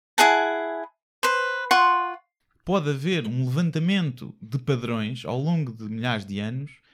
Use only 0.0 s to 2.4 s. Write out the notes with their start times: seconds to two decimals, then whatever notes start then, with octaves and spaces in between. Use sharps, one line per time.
0.18 E4 G#4 F#5 A5
1.23 B4 C5
1.71 F4 F#5 C6 C#6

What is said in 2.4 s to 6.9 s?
pode haver um levantamento de padrões ao longo de milhares de anos